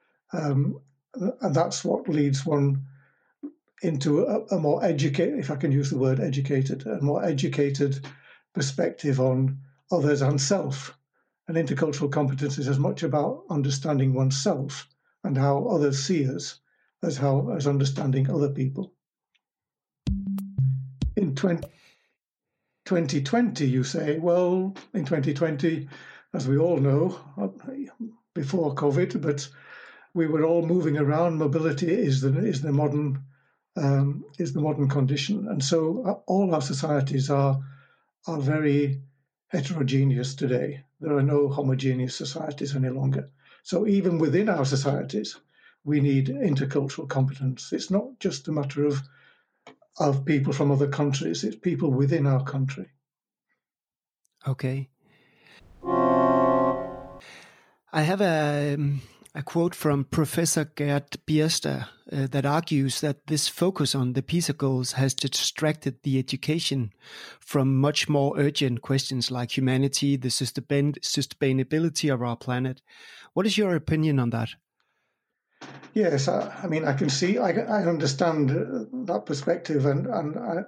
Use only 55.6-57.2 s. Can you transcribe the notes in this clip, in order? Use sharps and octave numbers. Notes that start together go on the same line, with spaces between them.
C3 F3 C#4 F4 F#4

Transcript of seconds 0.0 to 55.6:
Um, and that's what leads one into a, a more educated, if I can use the word educated, a more educated perspective on others and self. And intercultural competence is as much about understanding oneself and how others see us as how as understanding other people. In 20 2020, you say, well, in 2020, as we all know, uh, before COVID, but we were all moving around. Mobility is the is the modern um, is the modern condition, and so uh, all our societies are are very heterogeneous today. There are no homogeneous societies any longer. So even within our societies, we need intercultural competence. It's not just a matter of of people from other countries; it's people within our country. Okay.